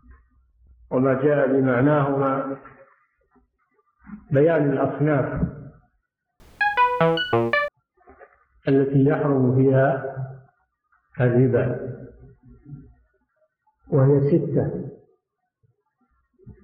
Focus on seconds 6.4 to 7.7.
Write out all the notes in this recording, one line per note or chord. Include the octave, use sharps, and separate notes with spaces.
G#5
B4
E3
F#6
A#2
D5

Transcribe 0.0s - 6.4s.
وما جاء بمعناهما بيان الأصناف